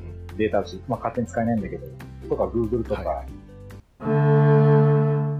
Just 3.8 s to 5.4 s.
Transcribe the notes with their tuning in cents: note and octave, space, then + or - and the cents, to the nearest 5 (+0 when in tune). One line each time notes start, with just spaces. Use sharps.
D3 -20 A3 +0